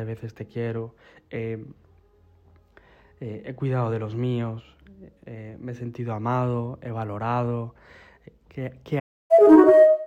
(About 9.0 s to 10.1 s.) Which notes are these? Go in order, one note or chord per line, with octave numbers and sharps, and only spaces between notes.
E5
G#4
D#4
F#4
D#5